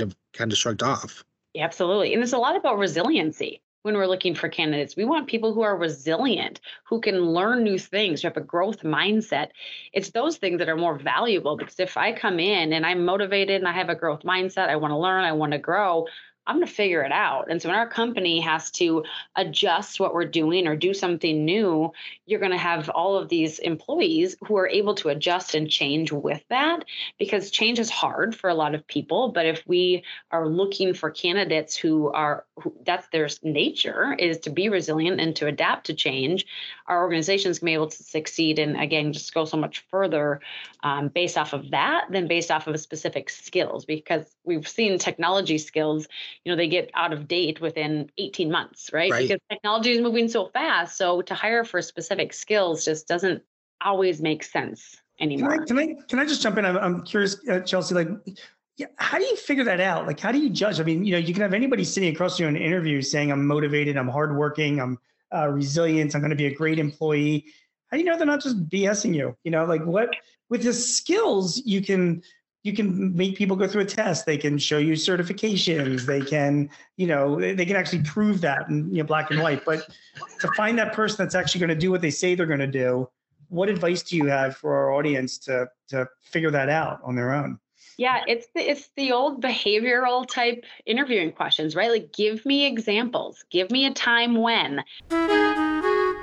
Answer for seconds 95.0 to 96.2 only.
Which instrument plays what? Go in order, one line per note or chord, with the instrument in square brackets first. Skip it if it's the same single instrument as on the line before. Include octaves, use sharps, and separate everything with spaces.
[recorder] E4
[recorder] E4 [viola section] G#4
[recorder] D#4
D#4
[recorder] F#4 [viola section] G#4